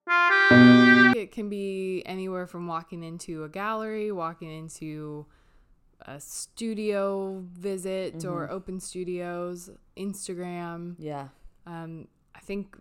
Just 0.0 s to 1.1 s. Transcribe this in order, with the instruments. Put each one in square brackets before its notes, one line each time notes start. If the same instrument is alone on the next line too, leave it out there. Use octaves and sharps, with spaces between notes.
[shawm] F4
G4
[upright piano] B2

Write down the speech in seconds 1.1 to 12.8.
it can be anywhere from walking into a gallery, walking into a studio visit Mm-hmm. or open studios, Instagram. Yeah. Um, I think